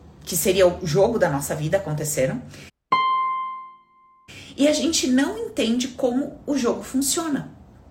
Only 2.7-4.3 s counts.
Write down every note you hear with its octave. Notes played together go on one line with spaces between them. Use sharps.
C6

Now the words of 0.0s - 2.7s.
que seria o jogo da nossa vida aconteceram,